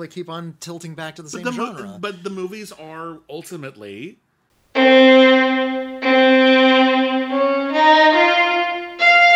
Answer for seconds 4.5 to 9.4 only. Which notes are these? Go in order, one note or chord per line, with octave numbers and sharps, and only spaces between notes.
C4
C4
C#4
D#4
F4
F5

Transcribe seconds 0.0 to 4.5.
They keep on tilting back to the same the mo- genre. but the movies are ultimately